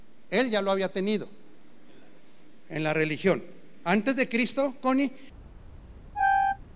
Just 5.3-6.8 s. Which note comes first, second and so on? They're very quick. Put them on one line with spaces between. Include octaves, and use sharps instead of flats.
G#5 G5 G6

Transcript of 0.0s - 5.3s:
Él ya lo había tenido en la religión. Antes de Cristo, Connie,